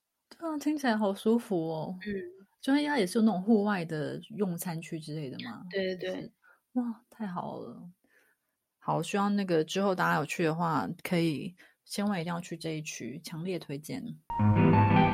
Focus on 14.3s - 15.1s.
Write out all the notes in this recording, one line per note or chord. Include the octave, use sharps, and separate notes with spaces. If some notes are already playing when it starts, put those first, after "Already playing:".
Already playing: A#5
G#2
E3 G3 B3
G#2 A5
E3 G3 B3
G5